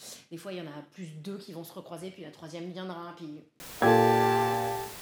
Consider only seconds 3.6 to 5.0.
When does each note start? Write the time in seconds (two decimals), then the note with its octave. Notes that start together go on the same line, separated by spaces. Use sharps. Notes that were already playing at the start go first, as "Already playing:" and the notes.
3.82 A#2 G4 A4 A5 G#6